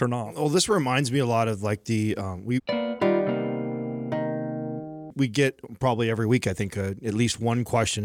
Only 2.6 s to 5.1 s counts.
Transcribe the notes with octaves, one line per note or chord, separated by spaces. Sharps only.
A#3 B3 D5
D#3 G3 B3 F4
C3 A#3
D#3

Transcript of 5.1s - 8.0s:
we get probably every week. I think uh, at least one question